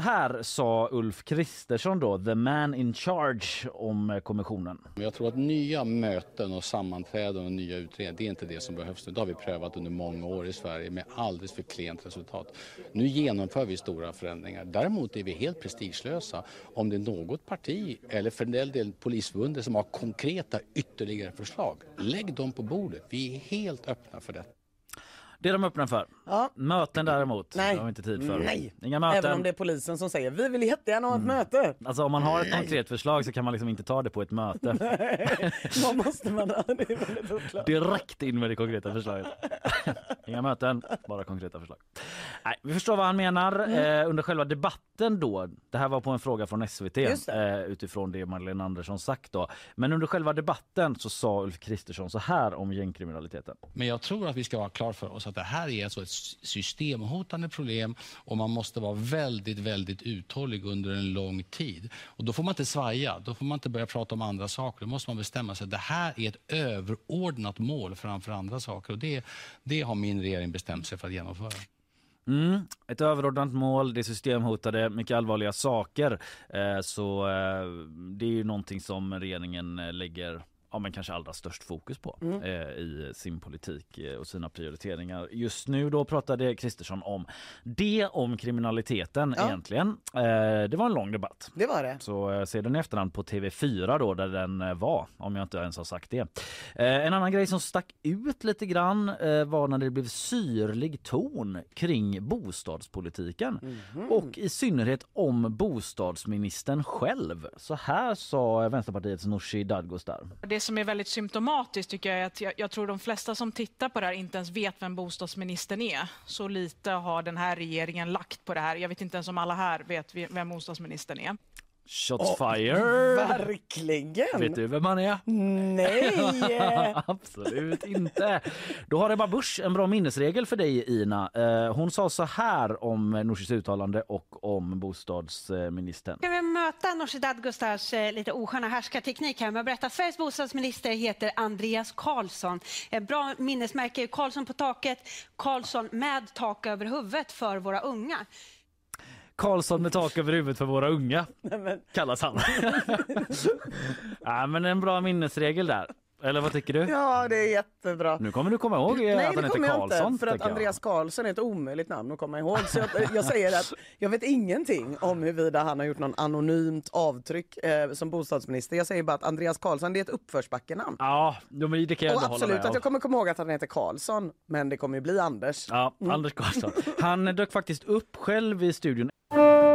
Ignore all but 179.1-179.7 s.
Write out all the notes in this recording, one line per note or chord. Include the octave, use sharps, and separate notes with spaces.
D4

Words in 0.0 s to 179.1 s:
här sa Ulf Kristersson då, the man in charge om kommissionen. Jag tror att nya möten och sammanträden och nya utredningar, det är inte det som behövs nu. Det har vi prövat under många år i Sverige med alldeles för klent resultat. Nu genomför vi stora förändringar. Däremot är vi helt prestigelösa om det är något parti eller för den del Polisförbundet som har konkreta ytterligare förslag. Lägg dem på bordet. Vi är helt öppna för detta. Det är de öppna för. Ja. Möten däremot Nej. har vi inte tid för. Nej. Inga möten. Även om det är polisen som säger vi vill jättegärna ha ett mm. möte. Alltså om man har ett Nej. konkret förslag så kan man liksom inte ta det på ett möte. Nej, måste man ha? Det är väldigt oklart. Direkt in med det konkreta förslaget. Inga möten, bara konkreta förslag. Nej, vi förstår vad han menar. Mm. Eh, under själva debatten då, det här var på en fråga från SVT eh, utifrån det Magdalena Andersson sagt då. Men under själva debatten så sa Ulf Kristersson så här om gängkriminaliteten. Men jag tror att vi ska vara klar för oss så att det här är alltså ett systemhotande problem och man måste vara väldigt, väldigt uthållig under en lång tid. Och då får man inte svaja, då får man inte börja prata om andra saker. Då måste man bestämma sig. Det här är ett överordnat mål framför andra saker och det, det har min regering bestämt sig för att genomföra. Mm, ett överordnat mål, det är systemhotade, mycket allvarliga saker. Eh, så eh, det är ju någonting som regeringen eh, lägger ja, men kanske allra störst fokus på mm. eh, i sin politik eh, och sina prioriteringar. Just nu då pratade Kristersson om det om kriminaliteten ja. egentligen. Eh, det var en lång debatt. Det var det. Så eh, se den i efterhand på TV4 då där den eh, var, om jag inte ens har sagt det. Eh, en annan grej som stack ut lite grann var när det blev syrlig ton kring bostadspolitiken mm. och i synnerhet om bostadsministern själv. Så här sa Vänsterpartiets Nooshi Dadgostar det det som är väldigt symptomatiskt tycker jag är att jag, jag, tror de flesta som tittar på det här inte ens vet vem bostadsministern är. Så lite har den här regeringen lagt på det här. Jag vet inte ens om alla här vet vem bostadsministern är. Shots oh, fired! Verkligen! Vet du vem han är? Nej! Absolut inte. Då har Ebba Busch en bra minnesregel för dig Ina. Eh, hon sa så här om Nooshis uttalande och om bostadsministern. Kan vi möta Nooshi Dadgostars eh, lite osköna härskarteknik här med att berätta Sveriges bostadsminister heter Andreas Karlsson. Bra minnesmärke, Karlsson på taket, Karlsson med tak över huvudet för våra unga. Karlsson med tak över huvudet för våra unga kallas han. ja, men en bra minnesregel där. Eller vad tycker du? Ja, det är jättebra. Nu kommer du komma ihåg Nej, att han heter Karlsson. Inte, för att Andreas Karlsson är ett omöjligt namn att komma ihåg. Så jag, jag, säger att jag vet ingenting om huruvida han har gjort någon anonymt avtryck eh, som bostadsminister. Jag säger bara att Andreas Karlsson det är ett uppförsbackenamn. Ja, men det kan jag Och absolut att jag kommer komma ihåg att han heter Karlsson. Men det kommer ju bli Anders. Ja, mm. Anders Karlsson. Han dök faktiskt upp själv i studion